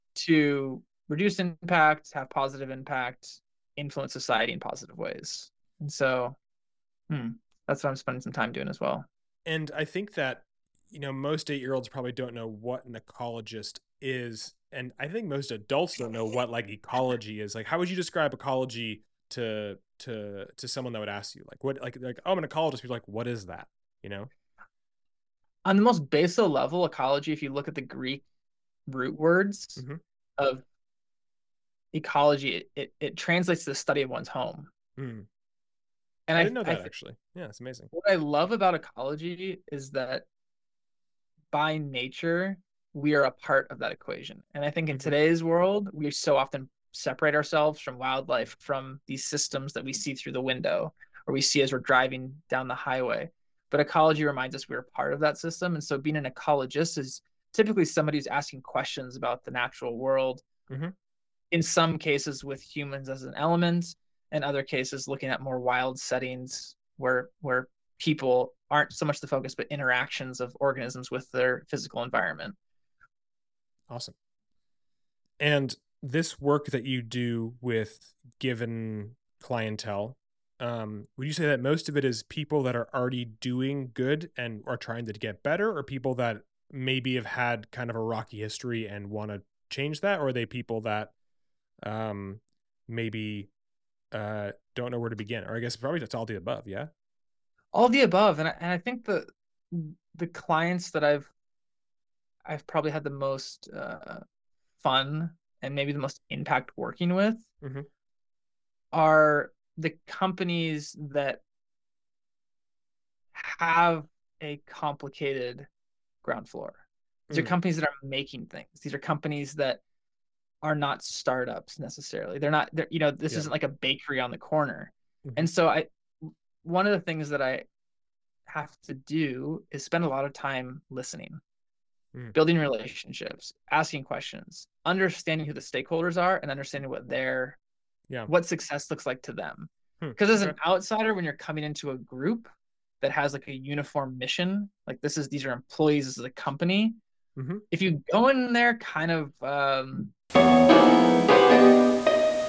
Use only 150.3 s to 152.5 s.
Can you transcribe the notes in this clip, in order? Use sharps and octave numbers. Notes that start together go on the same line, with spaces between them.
E2 B3 C#5
F3 G#3 A#3 B3 D#4 E4
G4 G#4 B4 C5 F5 F#5
B3 D4 G4 D#5
D#5